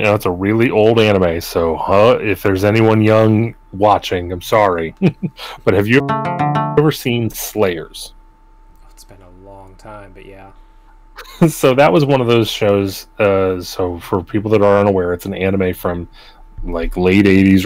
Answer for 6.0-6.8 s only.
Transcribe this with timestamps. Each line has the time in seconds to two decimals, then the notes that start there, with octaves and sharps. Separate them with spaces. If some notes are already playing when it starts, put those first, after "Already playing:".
Already playing: C#3
6.09 A3
6.25 F3
6.39 D3
6.55 A3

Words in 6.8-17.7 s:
ever seen Slayers? It's been a long time, but yeah. so that was one of those shows. Uh, so for people that are unaware, it's an anime from like late '80s